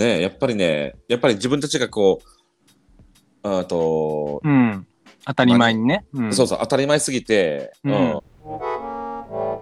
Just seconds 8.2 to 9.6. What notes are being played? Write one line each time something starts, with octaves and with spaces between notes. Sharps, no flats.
A2 D#3
F#4 G#4 A4 B4 E5 F#5
A#3 C#4
A2 E3 G3 A3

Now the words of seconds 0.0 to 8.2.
ね、やっぱりね、やっぱり自分たちがこう、あと、うん。当たり前にね。うんそうそう、当たり前すぎて、ううんん、